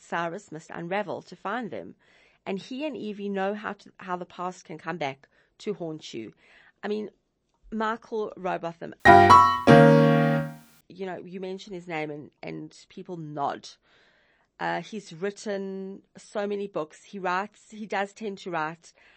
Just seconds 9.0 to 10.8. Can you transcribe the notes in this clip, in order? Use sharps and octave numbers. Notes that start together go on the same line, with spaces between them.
G2 F4 G5 A#6
B5 C#6 E6
D#3 A#3 C#4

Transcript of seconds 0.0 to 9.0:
Cyrus must unravel to find them, and he and Evie know how to, how the past can come back to haunt you. I mean, Michael Robotham,